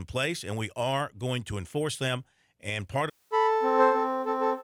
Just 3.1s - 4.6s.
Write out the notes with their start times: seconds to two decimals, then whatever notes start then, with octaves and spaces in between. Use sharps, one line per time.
3.32 A4 B5
3.63 C4
3.79 C5
3.94 C4
4.26 C4 A4
4.41 A4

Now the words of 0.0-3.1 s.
place, and we are going to enforce them. And part